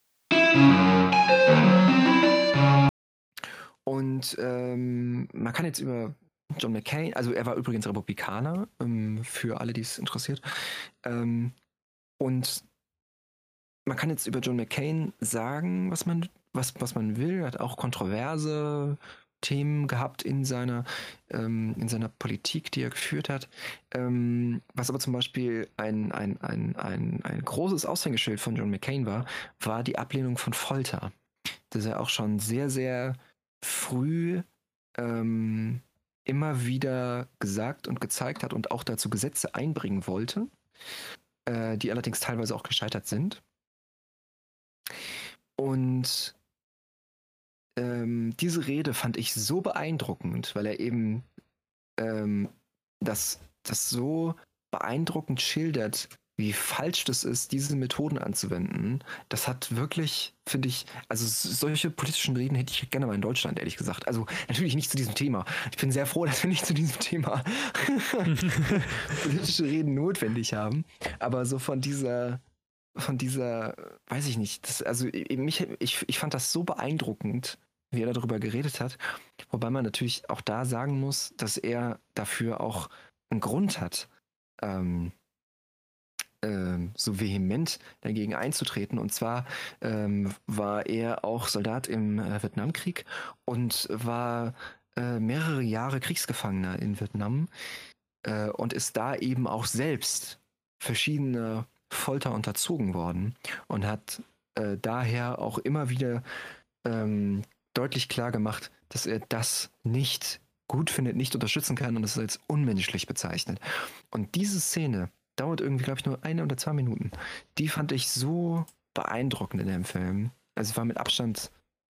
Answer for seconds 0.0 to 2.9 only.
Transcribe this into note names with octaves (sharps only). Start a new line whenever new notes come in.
E4
C#3
F#2
G#5
C5
D#2
F#3
C4
E4
D5
C#3